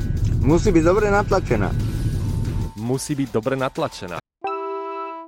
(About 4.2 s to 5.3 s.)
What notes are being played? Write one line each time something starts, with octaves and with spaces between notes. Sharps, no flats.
E4 G4 E6